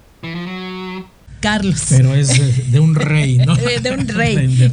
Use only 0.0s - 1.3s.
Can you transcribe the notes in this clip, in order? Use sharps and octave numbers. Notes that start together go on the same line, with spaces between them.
E3
F3
F#3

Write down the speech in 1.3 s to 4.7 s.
Carlos. Pero es de, un rey, ¿no? De un rey.